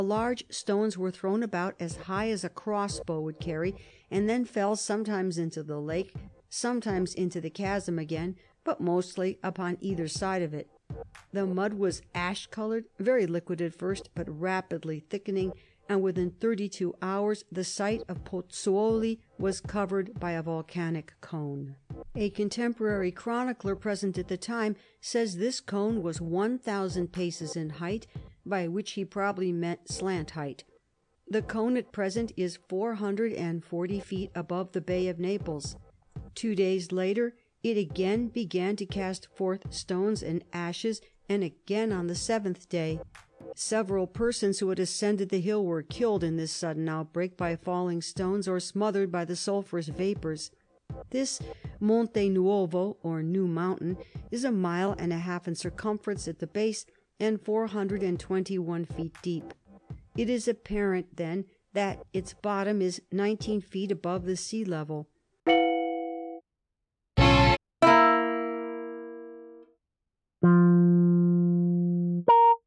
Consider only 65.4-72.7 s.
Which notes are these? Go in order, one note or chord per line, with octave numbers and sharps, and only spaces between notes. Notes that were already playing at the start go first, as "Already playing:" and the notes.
E4 B4 F5 F#5 C#7 F#7
B1 A2 D3 C#4 F4 A4
A#3 E4
F3
A#4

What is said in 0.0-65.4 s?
large stones were thrown about as high as a crossbow would carry, and then fell sometimes into the lake, sometimes into the chasm again, but mostly upon either side of it. The mud was ash colored, very liquid at first, but rapidly thickening, and within thirty two hours the site of Pozzuoli was covered by a volcanic cone. A contemporary chronicler present at the time says this cone was one thousand paces in height, by which he probably meant slant height. The cone at present is four hundred and forty feet above the Bay of Naples. Two days later it again began to cast forth stones and ashes, and again on the seventh day. Several persons who had ascended the hill were killed in this sudden outbreak by falling stones or smothered by the sulphurous vapors. This Monte Nuovo, or New Mountain, is a mile and a half in circumference at the base and 421 feet deep. It is apparent, then, that its bottom is 19 feet above the sea level.